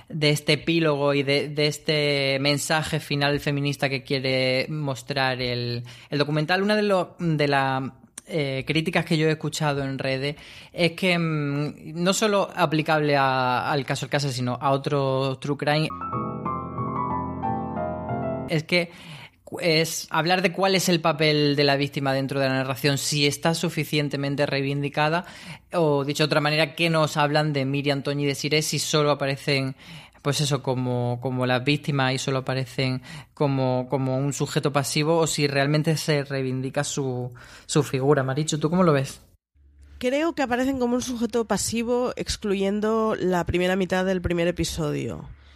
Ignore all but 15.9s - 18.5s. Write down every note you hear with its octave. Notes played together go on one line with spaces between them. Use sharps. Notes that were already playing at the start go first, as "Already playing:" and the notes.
Already playing: F2 C#6 D#6
E6
C3 E3 A3 C#6 D#6
F2 C6 D6
C3 E3 A3 C#6
C6
B5 C#6
F2 A5 B5
C3 E3 A3 G5 A5
F2 D#5 F5
C3 E3 A3 F5
E5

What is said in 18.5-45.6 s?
es que es hablar de cuál es el papel de la víctima dentro de la narración, si está suficientemente reivindicada, o dicho de otra manera, que nos hablan de Miriam, Toñi y de Siré si solo aparecen pues eso, como, como las víctimas y solo aparecen como, como un sujeto pasivo o si realmente se reivindica su, su figura. Maricho, ¿tú cómo lo ves? Creo que aparecen como un sujeto pasivo excluyendo la primera mitad del primer episodio